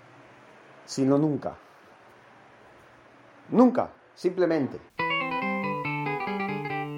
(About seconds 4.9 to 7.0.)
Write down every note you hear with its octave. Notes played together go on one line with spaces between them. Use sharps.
E3 B4
C#5
C4 C5
B4
G3 C5
D3 B4
D3 A4
B3 G#4
G4
G3 G#4
G4
D3 G#4
G#4
D3 G4